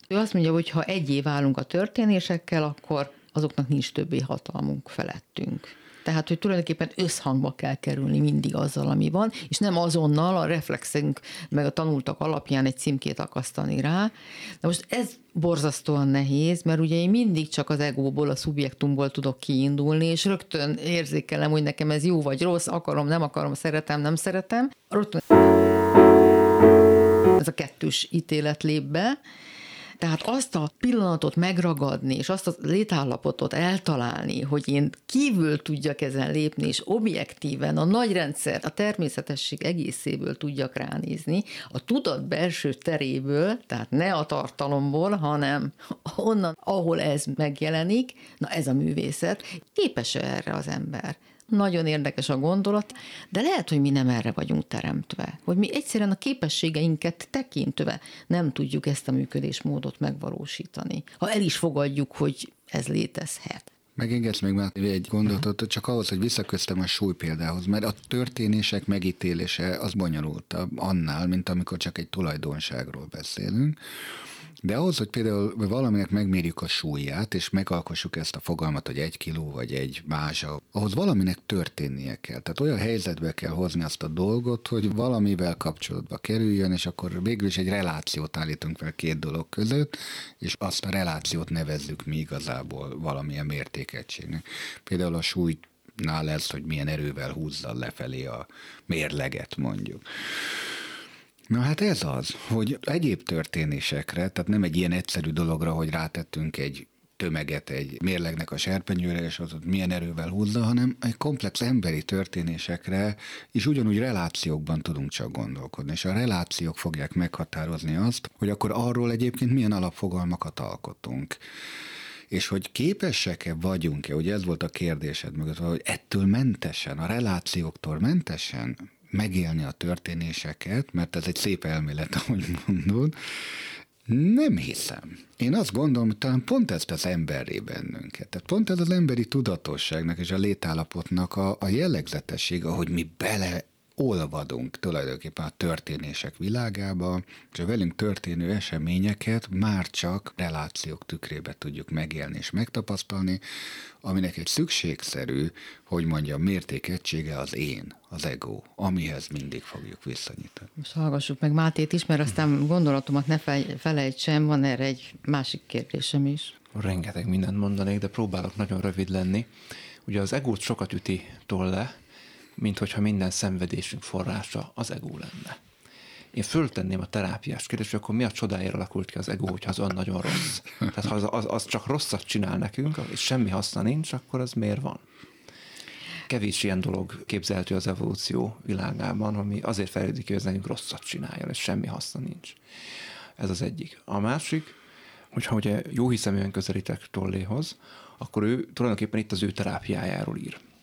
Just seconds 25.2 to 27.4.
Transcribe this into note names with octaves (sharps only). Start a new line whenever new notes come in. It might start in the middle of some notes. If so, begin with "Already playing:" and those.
F#2 F#3 A3 E4
F#2 F#3 A3 E4
F#2 F#3 A3 E4
F#3